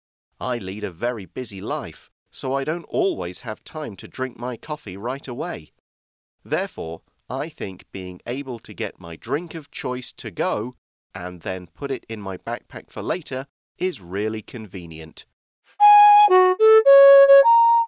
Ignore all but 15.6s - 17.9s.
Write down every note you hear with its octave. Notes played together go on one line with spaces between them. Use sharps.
G#5
F#4
A4
C#5
C#5
A#5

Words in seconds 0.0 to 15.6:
I lead a very busy life, so I don't always have time to drink my coffee right away. Therefore, I think being able to get my drink of choice to go and then put it in my backpack for later is really convenient.